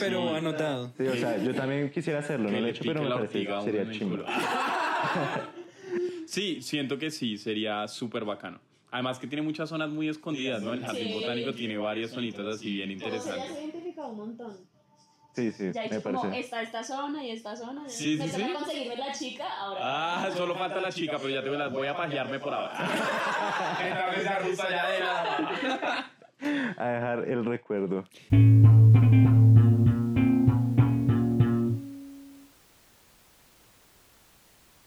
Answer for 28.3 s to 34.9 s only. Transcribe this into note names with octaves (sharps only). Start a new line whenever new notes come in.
A2 C#4
A2
A2 C4
B3
C4
A2
A#2
A#2
A#2 C4
A#2
A#2 C#4
A#2
A#2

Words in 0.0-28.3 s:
pero anotado. Sí, o sea, yo también quisiera hacerlo, que no lo he le hecho, pero me parece uno sería culo. Sí, siento que sí, sería súper bacano. Además que tiene muchas zonas muy escondidas, ¿no? El jardín Sí. botánico tiene varias zonitas así bien interesantes. se ha identificado un montón. Sí, sí, Ya he me dicho como parece. está esta zona y esta zona. Sí, me sí, toca sí. conseguirme la chica ahora. Ah, solo falta la chica, pero ya te las voy a pajearme por ahora. Entonces esa rusa ya de la... A dejar el recuerdo.